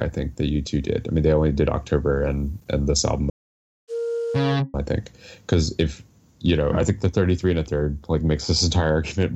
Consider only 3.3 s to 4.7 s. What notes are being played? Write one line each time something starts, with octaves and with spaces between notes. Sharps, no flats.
A#4
C#3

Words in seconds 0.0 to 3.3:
I think that U2 did. I mean, they only did October and and this album.